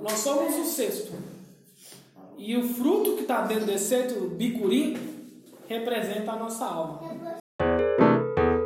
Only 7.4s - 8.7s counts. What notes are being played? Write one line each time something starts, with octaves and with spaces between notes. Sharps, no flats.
E2 C5 D5
G#4 A#4
C3 E3 A3 D4 A4 B4
E2 A4 B4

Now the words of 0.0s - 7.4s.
Nós somos o cesto. E o fruto que está dentro desse cesto, o bicurim, representa a nossa alma.